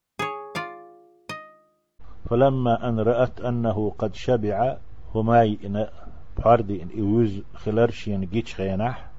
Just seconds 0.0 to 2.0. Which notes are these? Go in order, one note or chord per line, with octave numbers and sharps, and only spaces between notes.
G#4 C#5
F4 D5 F5
D#5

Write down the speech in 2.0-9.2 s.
فلما أن رأت أنه قد شبع هماي إن بحردي إن إيوز خلرشين جيتش خينح